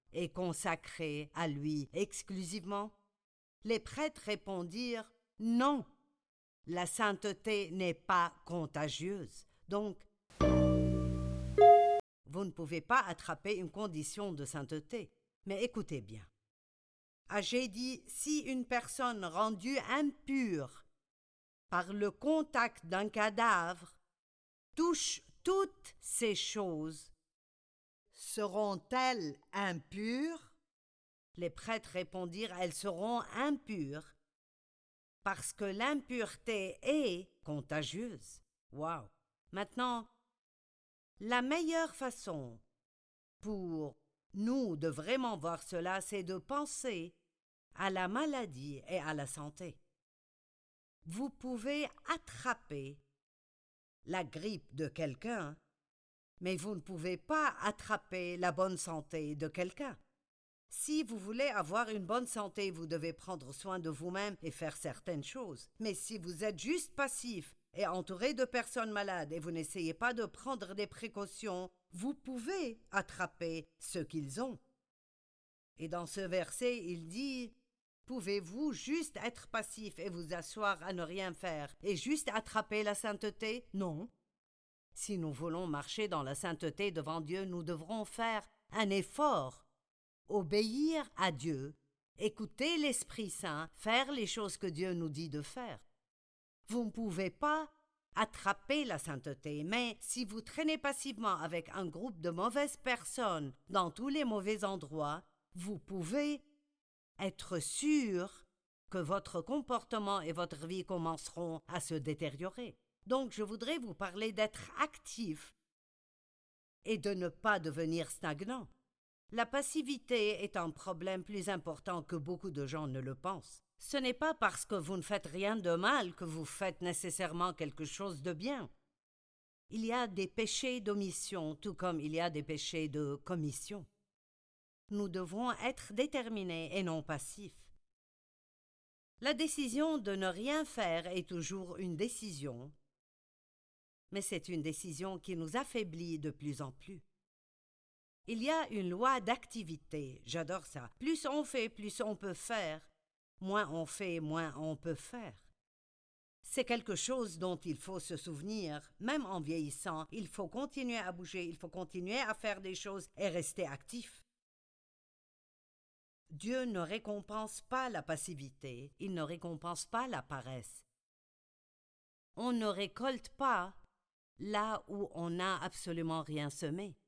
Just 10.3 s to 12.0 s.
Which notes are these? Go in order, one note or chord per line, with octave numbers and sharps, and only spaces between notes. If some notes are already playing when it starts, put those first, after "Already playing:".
B1 D5 D6
G#4 F5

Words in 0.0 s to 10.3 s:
et consacrées à lui exclusivement Les prêtres répondirent Non, la sainteté n'est pas contagieuse, donc